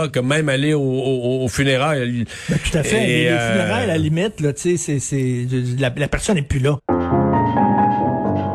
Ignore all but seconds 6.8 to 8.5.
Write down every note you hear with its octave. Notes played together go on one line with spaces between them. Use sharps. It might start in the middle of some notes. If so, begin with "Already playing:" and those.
F2
C#3 F3 G#3
A#1 A#5
G#2 G3 C4 G#5
E1 G#5
E2 C3
G1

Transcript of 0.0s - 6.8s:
Que même aller au, au, funérailles. Ben, tout à fait. les, euh, funérailles, à la limite, là, tu sais, c'est la, la, personne n'est plus là.